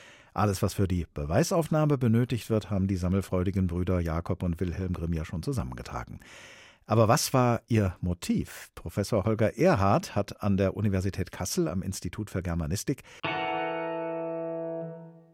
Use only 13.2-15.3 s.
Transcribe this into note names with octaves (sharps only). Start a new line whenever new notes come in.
E3 A4 A#4 F#5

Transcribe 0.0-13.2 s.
Alles, was für die Beweisaufnahme benötigt wird, haben die sammelfreudigen Brüder Jakob und Wilhelm Grimm ja schon zusammengetragen. Aber was war ihr Motiv? Professor Holger Erhardt hat an der Universität Kassel am Institut für Germanistik